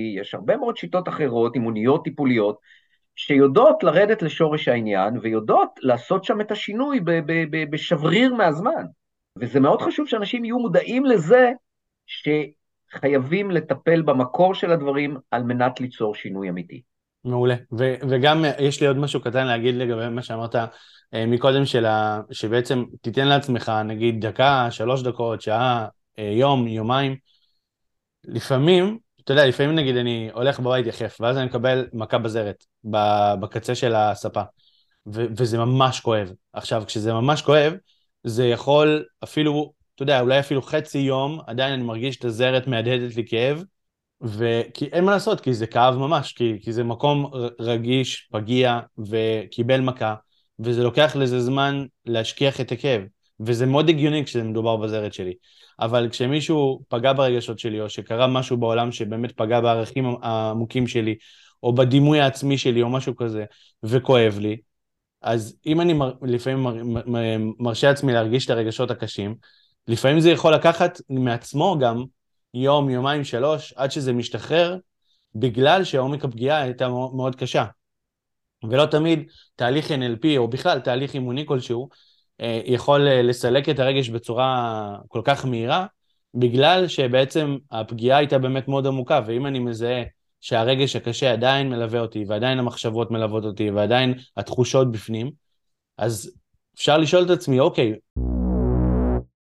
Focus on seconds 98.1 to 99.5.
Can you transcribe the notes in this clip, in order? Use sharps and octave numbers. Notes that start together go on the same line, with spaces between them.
B1